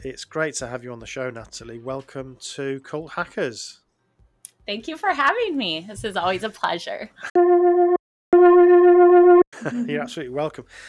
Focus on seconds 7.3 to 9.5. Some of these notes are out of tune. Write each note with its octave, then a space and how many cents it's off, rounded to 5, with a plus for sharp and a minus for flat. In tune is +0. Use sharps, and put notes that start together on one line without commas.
F4 +20
F4 +25